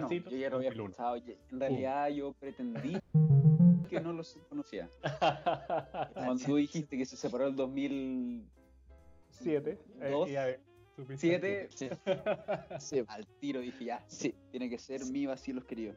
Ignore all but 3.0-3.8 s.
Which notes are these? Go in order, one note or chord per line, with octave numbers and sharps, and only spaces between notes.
D#3
C#3
D#3
F3